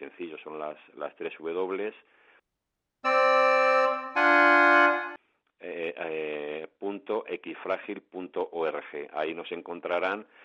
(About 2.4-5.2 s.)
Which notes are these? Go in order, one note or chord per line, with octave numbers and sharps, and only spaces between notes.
C4 D5 E6
D4 F4 F#5 G#5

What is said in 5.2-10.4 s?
eh, eh, punto Ahí nos encontrarán,